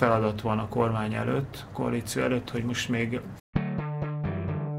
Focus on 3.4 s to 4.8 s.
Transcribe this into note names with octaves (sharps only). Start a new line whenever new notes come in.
D3 F#3 A3
D3
D3
F#2 E3 G3
D3